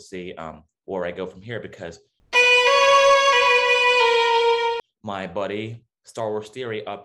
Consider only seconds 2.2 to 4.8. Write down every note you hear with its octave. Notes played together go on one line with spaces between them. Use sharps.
B4
C#5
B4
B4
A#4
A#4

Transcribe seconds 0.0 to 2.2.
see um, where I go from here because